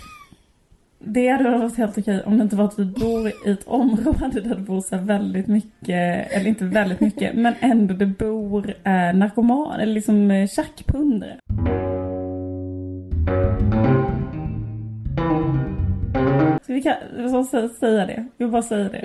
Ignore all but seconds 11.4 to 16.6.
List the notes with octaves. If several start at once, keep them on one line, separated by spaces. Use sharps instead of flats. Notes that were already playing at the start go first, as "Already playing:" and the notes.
G#2
E2
F#2
E2
F#2
G#2
G#2
A2
C3
E3
E3
D#3
A2
C#3
E3
D#3
C#3
C3
F#2
F#2
A2
C3
C#3
D#3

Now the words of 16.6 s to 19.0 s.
Ska vi så, säga det? Jag vill bara säga det.